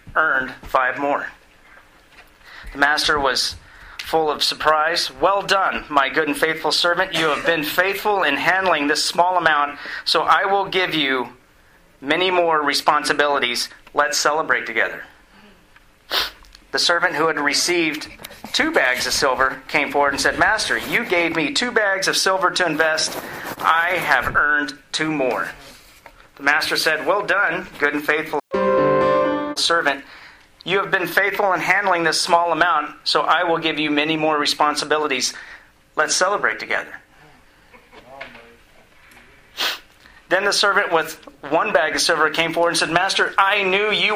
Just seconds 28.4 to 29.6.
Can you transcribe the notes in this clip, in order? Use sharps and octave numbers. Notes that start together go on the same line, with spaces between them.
G3 C5
D3
D4
D4